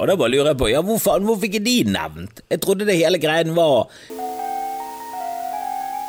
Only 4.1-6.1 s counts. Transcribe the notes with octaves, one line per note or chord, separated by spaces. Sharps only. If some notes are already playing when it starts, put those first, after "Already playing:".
Already playing: C4 E4 A4
F#5
G5
A#5
A#5
F#5
F5
F#5
G#5
G5
G#5
G#5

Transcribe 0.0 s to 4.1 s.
Og da bare lurer jeg på ja, hvor faen, hvorfor ikke de nevnt? Jeg trodde det hele greien var